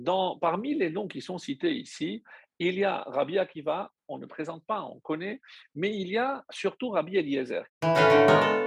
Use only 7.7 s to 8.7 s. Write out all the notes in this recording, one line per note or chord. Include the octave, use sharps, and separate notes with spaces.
E3
A2 C#4 F#4 A4 B4 F5
D3 A3
G#3 B3 A#4 C#5
A4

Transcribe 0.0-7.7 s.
parmi les noms qui sont cités ici, il y a Rabbi Akiva, on ne présente pas, on connaît, mais il y a surtout Rabbi Eliezer.